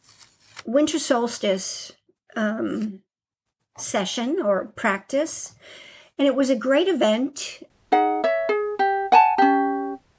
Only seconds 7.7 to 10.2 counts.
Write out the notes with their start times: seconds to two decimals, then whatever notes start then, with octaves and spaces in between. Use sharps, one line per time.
7.92 D#4 G#4 F#5
8.24 C#5 E5
8.49 G#4
8.79 G4
9.12 F#5 G#5 A5
9.38 C#4 G4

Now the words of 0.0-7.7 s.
winter solstice um, session or practice and it was a great event.